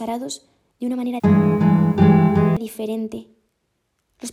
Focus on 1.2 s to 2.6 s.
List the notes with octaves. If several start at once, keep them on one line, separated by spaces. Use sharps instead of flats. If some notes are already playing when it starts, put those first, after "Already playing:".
G2 E3 G#3 G#4
G2 E3 G#3
G2 E3 G#3 G4
E3 G#3